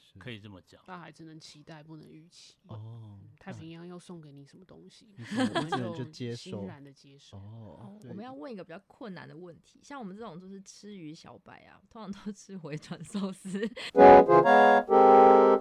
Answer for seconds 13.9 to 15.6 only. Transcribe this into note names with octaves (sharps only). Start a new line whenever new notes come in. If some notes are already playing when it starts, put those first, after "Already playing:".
F#3 G#3 B3 C#4 G#4 B4
C#3 E3 F4 G#4 C5
G#3 B3 C#5 F5 A#5
G#3 C4 G4 A4 A#4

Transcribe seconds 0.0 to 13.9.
可以这么讲。大海只能期待，不能预期。哦，太平洋要送给你什么东西，我们就接受欣然的接受。我们要问一个比较困难的问题，像我们这种就是吃鱼小白啊，通常都吃回转寿司。